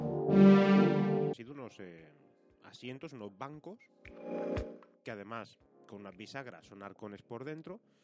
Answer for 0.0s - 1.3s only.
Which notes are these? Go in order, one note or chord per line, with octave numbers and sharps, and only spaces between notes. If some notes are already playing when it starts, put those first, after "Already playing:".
Already playing: D#2 D3 F3 A#3
D#2 D3 F3 G3 A#3
D3 F3 A#3